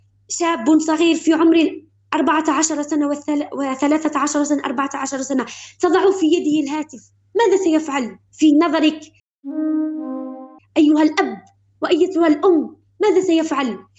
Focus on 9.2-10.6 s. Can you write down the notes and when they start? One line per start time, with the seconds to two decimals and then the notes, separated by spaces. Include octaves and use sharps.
9.44 C#4
9.51 D#4
9.94 C4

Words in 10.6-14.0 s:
أيها الأب وأيتها الأم؟ ماذا سيفعل؟